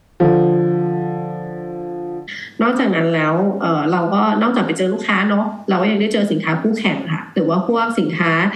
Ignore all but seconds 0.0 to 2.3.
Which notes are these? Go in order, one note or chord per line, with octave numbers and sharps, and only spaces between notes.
D3 F3